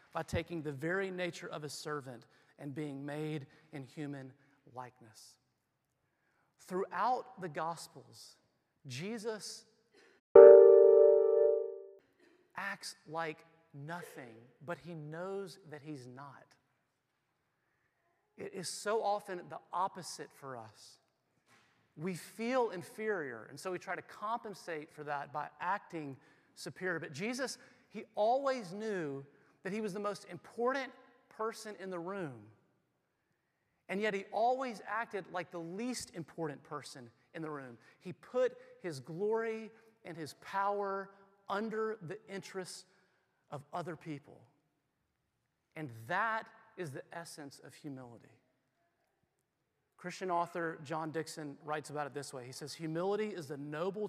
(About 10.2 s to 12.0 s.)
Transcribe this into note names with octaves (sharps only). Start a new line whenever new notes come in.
G4 A4 A#4 D5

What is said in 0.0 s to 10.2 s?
by taking the very nature of a servant and being made in human likeness. Throughout the Gospels, Jesus